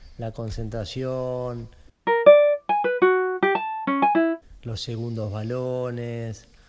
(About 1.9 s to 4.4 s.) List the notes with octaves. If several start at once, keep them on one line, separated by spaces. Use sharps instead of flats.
A#4
D5
G#5
B4
F#4
G4
A5
C#4
G#5
E4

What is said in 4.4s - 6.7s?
los segundos balones,